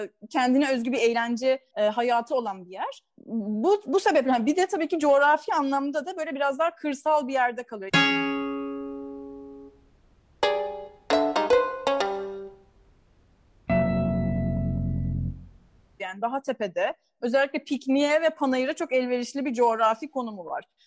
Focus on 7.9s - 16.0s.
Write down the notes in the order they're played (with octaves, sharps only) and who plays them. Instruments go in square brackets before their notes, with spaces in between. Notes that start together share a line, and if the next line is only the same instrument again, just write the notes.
[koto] C#4 G#4 C#5
[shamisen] G3 G#4 D5
D3 E5
G3 G#3 D#4
B4 C5
C#4
G3
[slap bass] F1 F#3 A#3 [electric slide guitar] E5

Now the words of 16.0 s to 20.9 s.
Yani daha tepede. Özellikle pikniğe ve panayıra çok elverişli bir coğrafi konumu var.